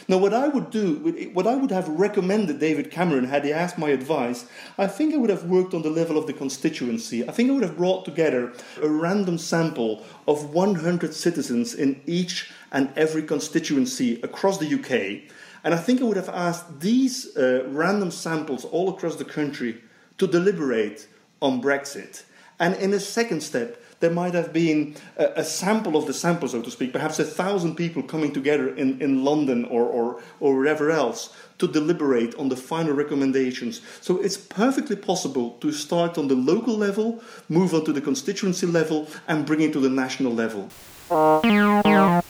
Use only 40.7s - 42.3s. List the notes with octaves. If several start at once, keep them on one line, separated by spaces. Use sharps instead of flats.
F3
D#3
A#3
G#3
D#3 G#3
G3
F3